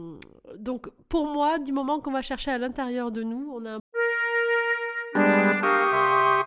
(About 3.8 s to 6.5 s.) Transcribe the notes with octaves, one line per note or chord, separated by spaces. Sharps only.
A#4
G3 G#3 B3 D4
G4 A#4 F5 C#6 D#6
C3 E5 C6